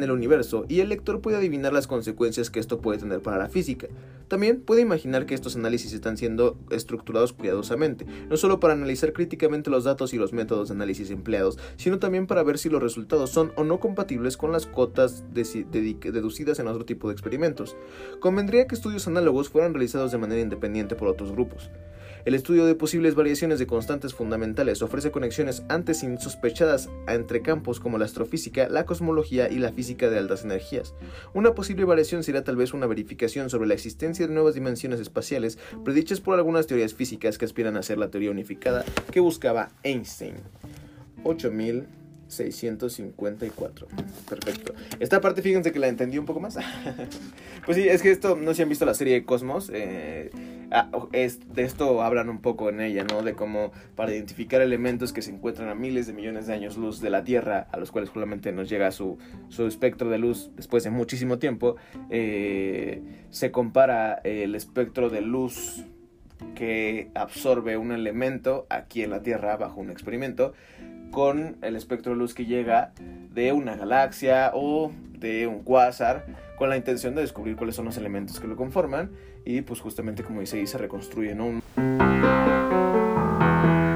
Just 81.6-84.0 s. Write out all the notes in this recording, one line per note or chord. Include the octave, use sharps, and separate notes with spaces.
C3
C2
C4
C4
F#3
A3
E1
E2
E3